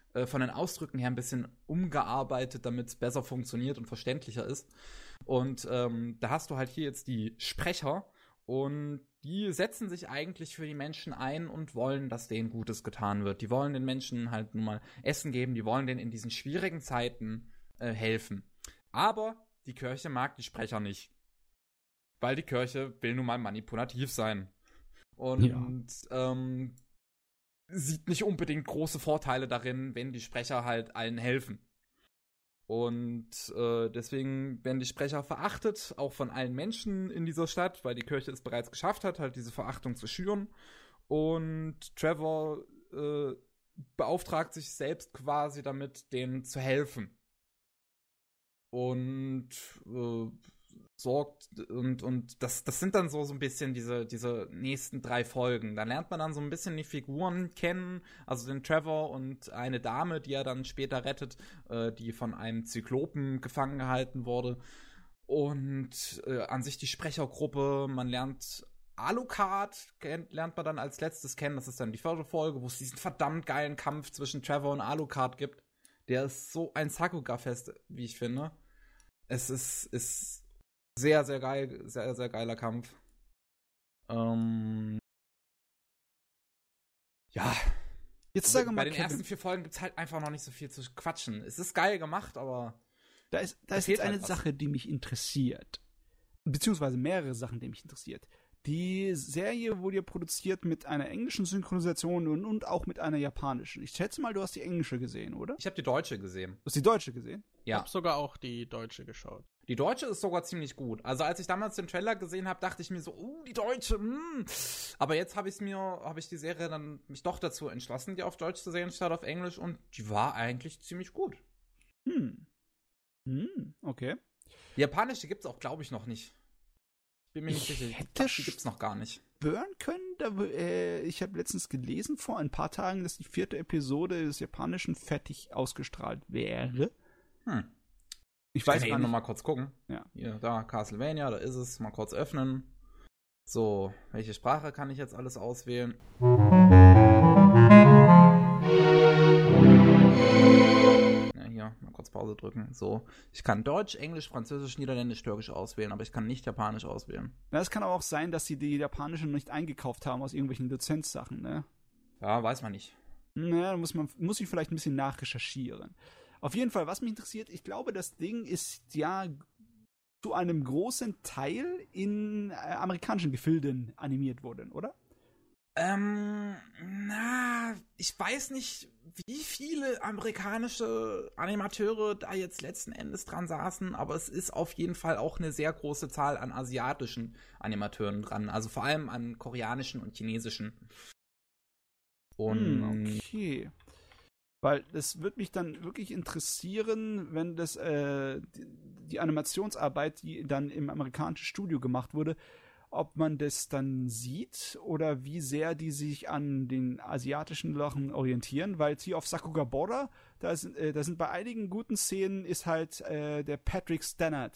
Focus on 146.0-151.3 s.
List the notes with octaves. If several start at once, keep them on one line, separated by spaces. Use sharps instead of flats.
B2
G#2
F#3
F#2
A2
E3
G3
A#2
G#3
C#3
F3
D#3 F#4 A#4
G2 C3 E3 G3
A2 C4 B4 C6 C#7